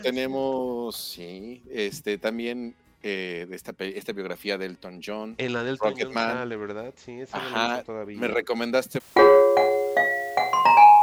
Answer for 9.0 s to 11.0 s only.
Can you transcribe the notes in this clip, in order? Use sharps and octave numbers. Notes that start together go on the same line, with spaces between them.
F4 G#4 C#5 F#5
F#5
F5
F#5
C6
A#5
G#5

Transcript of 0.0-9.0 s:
tenemos, sí, este, también eh, de esta, esta biografía de Elton John. En la del Rocketman. sale, ¿verdad? Sí, esa no la he Ajá, visto todavía. Me recomendaste